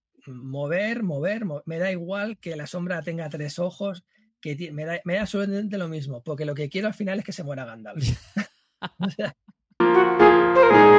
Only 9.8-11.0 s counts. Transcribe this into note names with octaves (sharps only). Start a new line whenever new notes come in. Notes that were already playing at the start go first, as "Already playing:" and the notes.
Already playing: F3 A#3 F4
F#4
F3 A#3 F4 G#4
C5
A#4
A#2 G#3 D#4 G#4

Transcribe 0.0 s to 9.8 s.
mover, mover, mo- me da igual que la sombra tenga tres ojos, que me da, me da absolutamente lo mismo, porque lo que quiero al final es que se muera Gandalf. O sea,